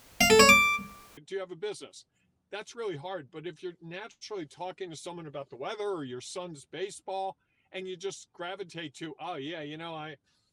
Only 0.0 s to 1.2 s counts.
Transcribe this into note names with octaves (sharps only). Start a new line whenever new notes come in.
F5
A4
C#5
D6